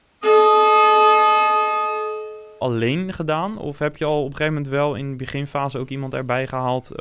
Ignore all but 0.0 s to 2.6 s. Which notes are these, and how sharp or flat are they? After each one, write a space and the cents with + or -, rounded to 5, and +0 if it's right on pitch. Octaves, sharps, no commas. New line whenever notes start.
A4 -40 D#5 +0